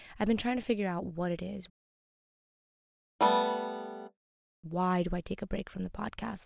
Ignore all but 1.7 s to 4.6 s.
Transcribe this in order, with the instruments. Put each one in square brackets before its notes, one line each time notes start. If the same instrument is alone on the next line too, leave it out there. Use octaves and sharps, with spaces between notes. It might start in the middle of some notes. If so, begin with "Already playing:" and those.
[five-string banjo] G3 A3 B3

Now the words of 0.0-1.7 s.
I've been trying to figure out what it is.